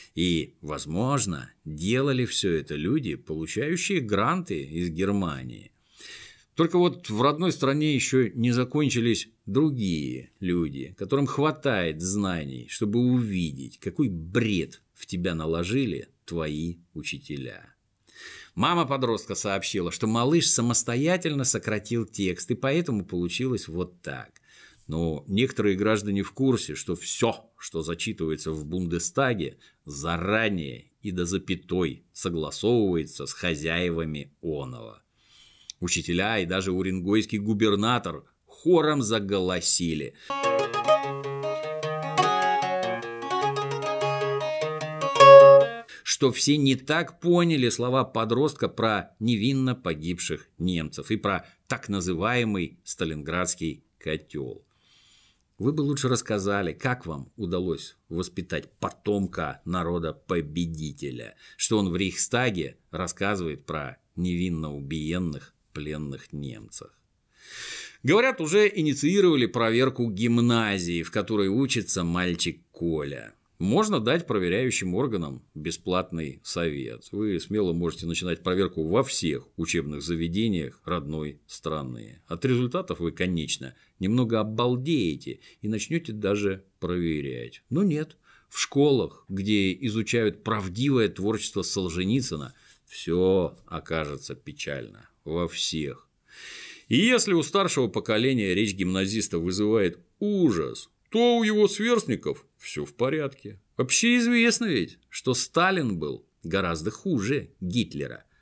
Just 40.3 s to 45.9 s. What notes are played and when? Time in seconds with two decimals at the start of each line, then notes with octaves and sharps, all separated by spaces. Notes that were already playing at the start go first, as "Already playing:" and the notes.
Already playing: C#4
40.43 A#2 C#5
40.59 G#4
40.63 A#2
40.74 G#4
40.84 C#4 D#5
41.03 C#3
41.24 C#3
41.43 D#4
41.63 D#3
41.83 D#3
42.02 C#4
42.18 F#4
42.22 F#3 G#4
42.42 C#4
42.62 F#3
42.83 A#2
43.02 A#2
43.22 C#4
43.30 F#4
43.41 C#3 G#4
43.56 G#4
43.62 C#3
43.71 A#4
43.82 D#4 G#4
44.01 C#3 G#4
44.21 C#3
44.41 D#4
44.61 D#3
44.81 D#3
45.01 C#4
45.15 A#4
45.20 C#3 C#5
45.40 C#3
45.61 A#3